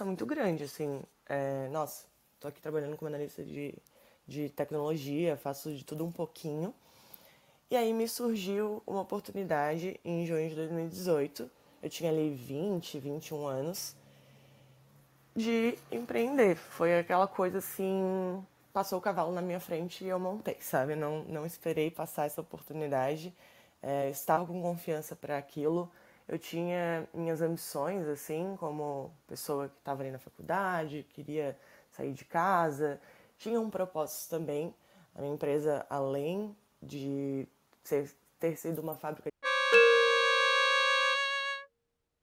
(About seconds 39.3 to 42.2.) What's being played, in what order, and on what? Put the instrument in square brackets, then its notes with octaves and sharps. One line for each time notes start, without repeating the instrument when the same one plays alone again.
[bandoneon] C5 D6 [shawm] C#5
[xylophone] A#4 G#6 E7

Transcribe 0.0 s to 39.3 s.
muito grande, assim. É, nossa, tô aqui trabalhando como analista de, de tecnologia, faço de tudo um pouquinho. E aí me surgiu uma oportunidade em junho de 2018. Eu tinha ali 20, 21 anos de empreender. Foi aquela coisa assim, passou o cavalo na minha frente e eu montei, sabe? Não, não esperei passar essa oportunidade. É, estava com confiança para aquilo. Eu tinha minhas ambições, assim, como pessoa que estava ali na faculdade, queria sair de casa. Tinha um propósito também. A minha empresa, além de ser, ter sido uma fábrica